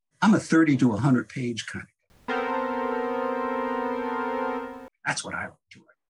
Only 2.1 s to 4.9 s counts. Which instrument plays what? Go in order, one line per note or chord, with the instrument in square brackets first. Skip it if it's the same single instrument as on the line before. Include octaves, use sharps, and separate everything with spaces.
[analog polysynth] B3 C4 A4 A#4 C5